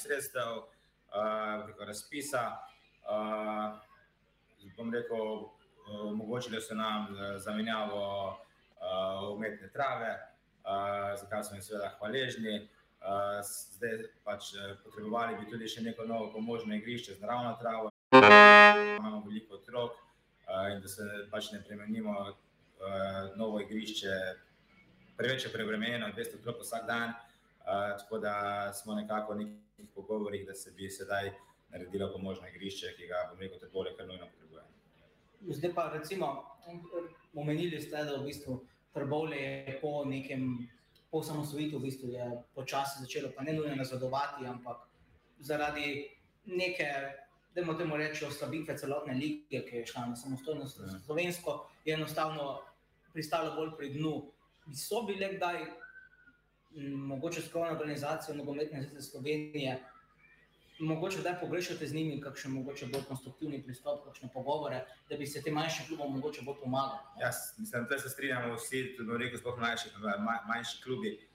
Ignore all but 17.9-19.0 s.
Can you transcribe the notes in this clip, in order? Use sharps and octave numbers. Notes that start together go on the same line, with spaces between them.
C3
G#2
G#3